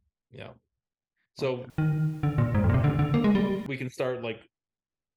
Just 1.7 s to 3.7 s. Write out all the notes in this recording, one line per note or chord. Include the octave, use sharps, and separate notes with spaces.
D#3
D3
A#2
G#2
F2
A#2
C3
D3
D3
A#3
G#3
G3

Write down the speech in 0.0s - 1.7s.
yeah. So okay.